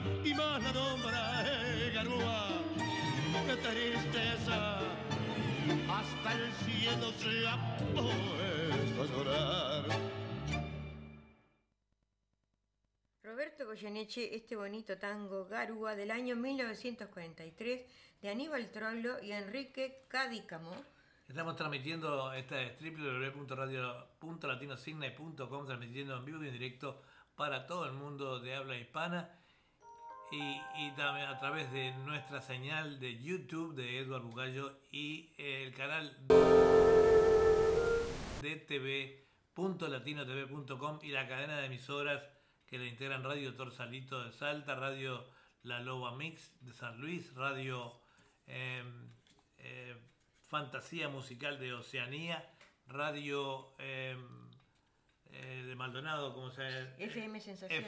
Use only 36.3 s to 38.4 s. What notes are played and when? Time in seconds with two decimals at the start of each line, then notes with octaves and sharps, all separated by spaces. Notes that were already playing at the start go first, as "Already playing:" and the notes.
Already playing: F2 C3 D#3 A4
37.74 A#4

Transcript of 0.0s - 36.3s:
y más la nombra eh, garúa qué tristeza hasta el cielo se ha puesto a llorar Goyeneche, este bonito tango Garúa del año 1943 de Aníbal Troilo y Enrique Cadícamo. Estamos transmitiendo, esta es www.radio.latinosigne.com, transmitiendo en vivo y en directo para todo el mundo de habla hispana y, también a través de nuestra señal de YouTube de Eduardo Bugallo y el canal